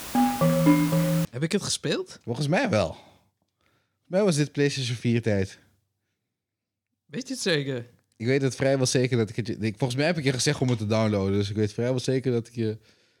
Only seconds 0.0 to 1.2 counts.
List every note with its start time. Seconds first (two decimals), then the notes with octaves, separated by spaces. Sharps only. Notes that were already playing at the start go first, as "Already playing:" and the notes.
0.15 B3
0.41 E3
0.66 D4
0.92 E3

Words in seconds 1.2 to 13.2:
Heb ik het gespeeld? Volgens mij wel. Volgens mij was dit PlayStation 4 tijd. Weet je het zeker? Ik weet het vrijwel zeker dat ik het... Ik, volgens mij heb ik je gezegd om het te downloaden. Dus ik weet vrijwel zeker dat ik je...